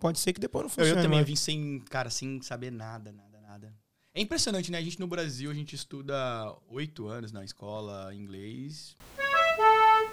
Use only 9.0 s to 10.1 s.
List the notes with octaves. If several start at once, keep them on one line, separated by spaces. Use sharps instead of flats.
C#5
E5
A4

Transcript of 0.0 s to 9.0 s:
Pode ser que depois não Eu, funcione. eu também eu mas- vim sem, cara, sem saber nada, nada, nada. É impressionante, né? A gente no Brasil, a gente estuda oito anos na escola inglês